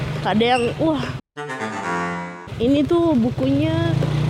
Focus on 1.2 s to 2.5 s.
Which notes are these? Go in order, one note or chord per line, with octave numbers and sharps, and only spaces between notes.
D3
C3
A2
G2
F2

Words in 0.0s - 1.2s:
ada yang wah